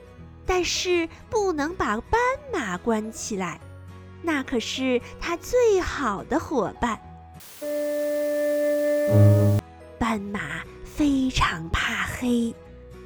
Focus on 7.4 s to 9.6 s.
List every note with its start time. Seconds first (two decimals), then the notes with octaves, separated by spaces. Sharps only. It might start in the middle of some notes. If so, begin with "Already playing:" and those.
7.62 D4
9.09 G#2